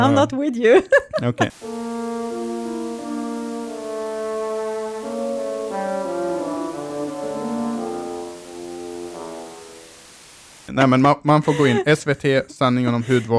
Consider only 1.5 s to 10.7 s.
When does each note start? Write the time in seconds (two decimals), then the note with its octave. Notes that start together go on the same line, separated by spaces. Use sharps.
1.62 A#3 A4
2.30 A#3 F4
2.65 E4
2.98 A#3 D4
3.66 A3
5.02 A#3 C#4
5.36 A3
5.70 G3 C#4
6.04 F3 C#4
6.29 E4
6.38 E3 D4
6.56 F4
6.73 D3
6.89 D4
7.06 D3 C#4
7.23 A3
7.35 A3
7.41 A#3
7.57 A#3
7.74 F2
8.42 F2
9.10 E2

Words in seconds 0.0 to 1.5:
I'm not with you. Okej, okay.